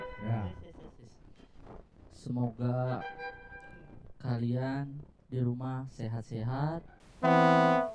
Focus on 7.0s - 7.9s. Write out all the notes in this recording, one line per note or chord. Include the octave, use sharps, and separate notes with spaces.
E3 A3 B3 C4